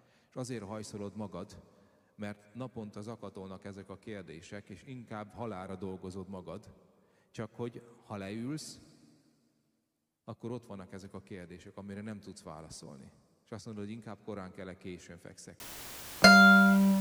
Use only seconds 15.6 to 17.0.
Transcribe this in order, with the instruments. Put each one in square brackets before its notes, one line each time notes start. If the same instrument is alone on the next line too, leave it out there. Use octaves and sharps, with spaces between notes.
[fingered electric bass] G3 [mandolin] F5